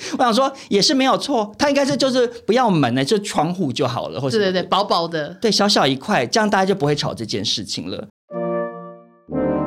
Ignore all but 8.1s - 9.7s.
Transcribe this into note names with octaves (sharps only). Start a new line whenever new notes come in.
F3 A#3 F4 A#4 D5
D#2 D3 G3 C4 D#4